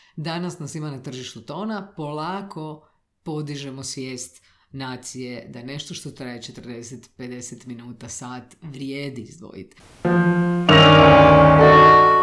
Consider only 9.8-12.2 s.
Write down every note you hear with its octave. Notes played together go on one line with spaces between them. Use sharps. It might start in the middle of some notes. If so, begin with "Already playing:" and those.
F3
G2 D#3 C#4 D5 D6 E6 A#6 F7
D2
F#4 A4 D5 D#5